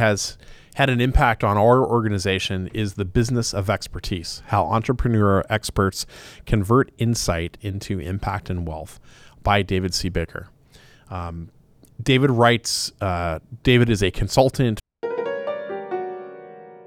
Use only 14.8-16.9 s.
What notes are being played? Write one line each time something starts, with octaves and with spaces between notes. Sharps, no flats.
A#4
B4
A#4
C#5
D5
G4
F#4